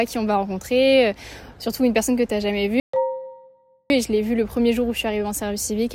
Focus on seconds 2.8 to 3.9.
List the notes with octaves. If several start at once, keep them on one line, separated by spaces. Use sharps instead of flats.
C5 A#5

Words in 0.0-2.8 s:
qui on va rencontrer surtout une personne que tu n'as jamais vue.